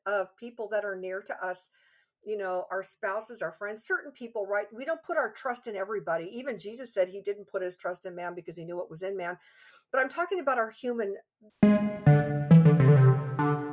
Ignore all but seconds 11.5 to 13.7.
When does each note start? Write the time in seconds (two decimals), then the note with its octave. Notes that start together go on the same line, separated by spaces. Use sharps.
11.63 G#3
12.06 D3
12.51 E3
12.65 D3
12.80 C3
12.88 D3
12.96 C3
13.39 D3